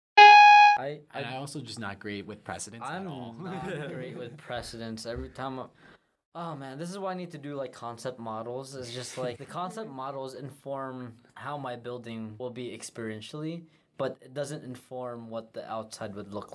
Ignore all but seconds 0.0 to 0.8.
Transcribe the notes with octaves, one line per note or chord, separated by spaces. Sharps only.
G#5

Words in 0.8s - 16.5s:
I- and I- I also just not great with precedents I'm at all. not great with precedents. Every time I, Oh man, this is why I need to do like concept models. It's just like the concept models inform how my building will be experientially, but it doesn't inform what the outside would look